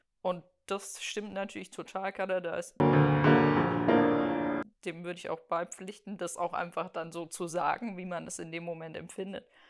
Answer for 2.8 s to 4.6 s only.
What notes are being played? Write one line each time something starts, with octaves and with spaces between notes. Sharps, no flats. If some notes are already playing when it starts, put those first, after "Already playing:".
Already playing: D2 D3 F#3 A#3
D2
D3 F#3 A#3
A#1
A2 F3 A#3 D4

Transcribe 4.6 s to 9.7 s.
Dem würde ich auch beipflichten, das auch einfach dann so zu sagen, wie man es in dem Moment empfindet.